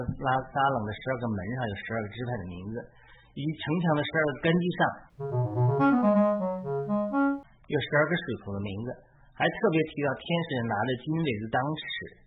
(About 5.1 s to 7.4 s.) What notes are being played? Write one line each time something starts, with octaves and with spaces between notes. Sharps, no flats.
C#3
B2
G#2
B2
C#3
C#4
B3
G#3
G#3
F#3
C#3
G#3
C#4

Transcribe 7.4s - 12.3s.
有十二个使徒的名字，还特别提到天使拿着金锤子当尺